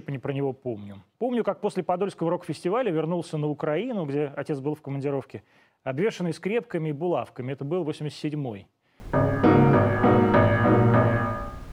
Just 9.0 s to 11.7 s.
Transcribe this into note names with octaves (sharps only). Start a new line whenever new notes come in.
G#1 C#3
G#2 C#3 F#3 A#3 D#4
C#3
G#1 B2
G#2 F#3 A#3 D#4
G#1 A#2
G#2 F#3 A#3 D#4
G#1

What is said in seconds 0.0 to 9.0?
про него помню? Помню, как после Подольского рок-фестиваля вернулся на Украину, где отец был в командировке, обвешанный скрепками и булавками. Это был 87-й.